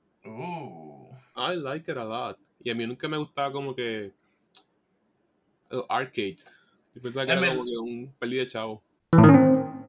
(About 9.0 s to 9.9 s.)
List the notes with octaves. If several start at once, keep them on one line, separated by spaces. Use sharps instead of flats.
E3
A2
D#3
C#4
C4